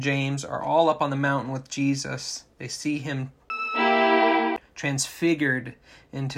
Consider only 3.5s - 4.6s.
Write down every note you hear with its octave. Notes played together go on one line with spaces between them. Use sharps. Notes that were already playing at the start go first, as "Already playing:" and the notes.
Already playing: E6
A#3 E4 G4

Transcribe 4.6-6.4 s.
transfigured into